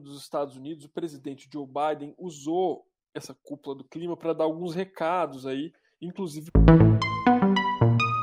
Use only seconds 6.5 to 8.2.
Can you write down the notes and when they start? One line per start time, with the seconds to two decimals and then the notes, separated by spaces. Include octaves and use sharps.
6.55 A1
6.68 E3
6.80 A2
7.02 C6
7.27 B3
7.42 G3
7.56 B5
7.81 A#2
8.00 D#6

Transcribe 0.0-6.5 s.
dos Estados Unidos, o presidente Joe Biden, usou essa cúpula do clima para dar alguns recados aí, inclusive